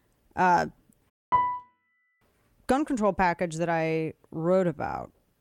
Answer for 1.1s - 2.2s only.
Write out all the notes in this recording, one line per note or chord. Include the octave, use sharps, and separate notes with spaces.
B5